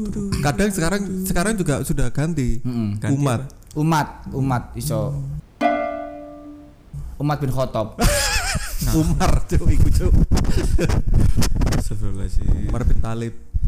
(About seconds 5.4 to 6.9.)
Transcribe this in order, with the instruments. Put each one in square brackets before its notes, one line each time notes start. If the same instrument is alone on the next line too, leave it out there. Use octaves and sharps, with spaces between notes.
[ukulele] D4 E5 F5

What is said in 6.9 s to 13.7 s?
Umat bin khotob Umar cuy iku cuy Astagfirullahaladzim. Umar bin Talib.